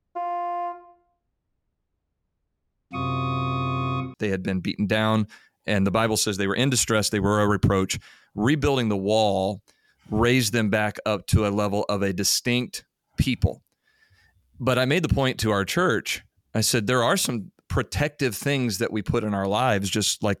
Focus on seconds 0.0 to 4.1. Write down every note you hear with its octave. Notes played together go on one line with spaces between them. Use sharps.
F4
F#2 C3 F4 C#6 D#6